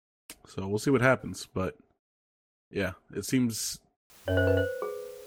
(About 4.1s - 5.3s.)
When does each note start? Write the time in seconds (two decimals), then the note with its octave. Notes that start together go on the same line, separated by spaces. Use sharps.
4.28 F#2 C#5
4.37 C5
4.47 B4
4.57 C5
4.82 G#4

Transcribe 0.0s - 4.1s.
so we'll see what happens. But yeah, it seems